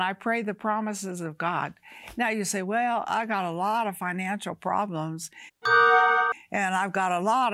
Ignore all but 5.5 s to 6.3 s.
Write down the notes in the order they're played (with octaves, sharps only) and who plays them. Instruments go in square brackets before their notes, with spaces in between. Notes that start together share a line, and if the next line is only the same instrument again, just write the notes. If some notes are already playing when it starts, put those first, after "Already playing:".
[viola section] A#4 F#5 [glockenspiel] D6 D#6 G6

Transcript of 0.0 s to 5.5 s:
I pray the promises of God. Now you say, well, I got a lot of financial problems